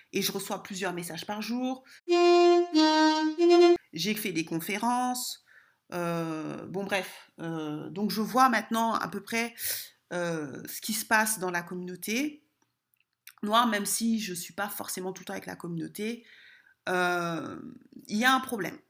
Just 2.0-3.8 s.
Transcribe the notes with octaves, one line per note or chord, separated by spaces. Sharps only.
F4
D#4
F4
F4
F4